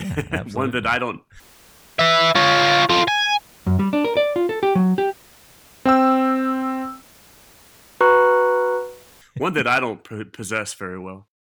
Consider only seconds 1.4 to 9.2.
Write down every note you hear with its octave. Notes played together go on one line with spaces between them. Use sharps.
B4 E5
F4 C#5
F4 A4
G#5
F#2
G3
D4
A#4
D5
F4
A4
G4
F#3
G4
C4 G5 E6
F#4 B4 A#5 C#6 F#6